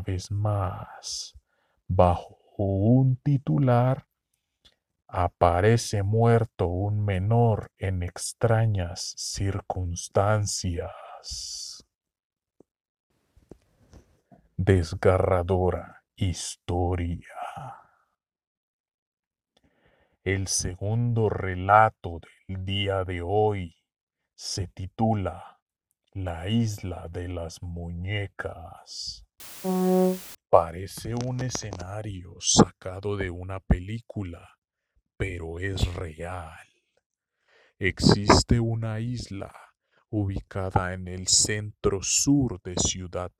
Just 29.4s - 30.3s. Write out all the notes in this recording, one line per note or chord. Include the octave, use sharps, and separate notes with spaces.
F#3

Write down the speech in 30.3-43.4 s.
Parece un escenario sacado de una película, pero es real. Existe una isla, ubicada en el centro sur de Ciudad